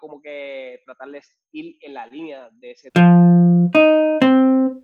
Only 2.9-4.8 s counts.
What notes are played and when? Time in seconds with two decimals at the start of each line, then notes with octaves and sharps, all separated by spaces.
2.96 F3
3.75 D#4
4.22 C4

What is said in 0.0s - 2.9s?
como que tratarles ir en la línea de ese